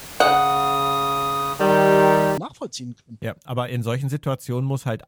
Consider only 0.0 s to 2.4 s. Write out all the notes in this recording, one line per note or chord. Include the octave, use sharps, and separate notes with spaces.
C#3 F#5 D#6
D#3 G3 G4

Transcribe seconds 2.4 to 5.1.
nachvollziehen können. Ja, aber in solchen Situationen muss halt